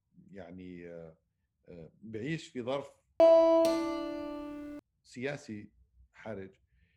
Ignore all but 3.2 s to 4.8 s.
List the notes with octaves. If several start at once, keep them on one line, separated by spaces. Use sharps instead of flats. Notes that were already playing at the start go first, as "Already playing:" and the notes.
Already playing: E4
D4